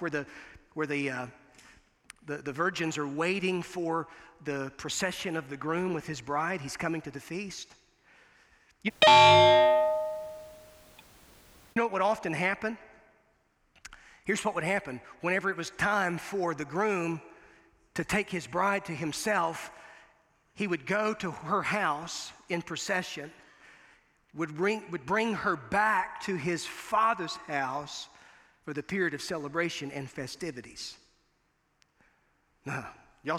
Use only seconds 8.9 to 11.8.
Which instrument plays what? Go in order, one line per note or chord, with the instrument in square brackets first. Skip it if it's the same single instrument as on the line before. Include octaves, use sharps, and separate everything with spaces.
[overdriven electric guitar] D#5 A5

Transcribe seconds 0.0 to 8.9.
where the, where the, uh, the, the virgins are waiting for the procession of the groom with his bride, he's coming to the feast. You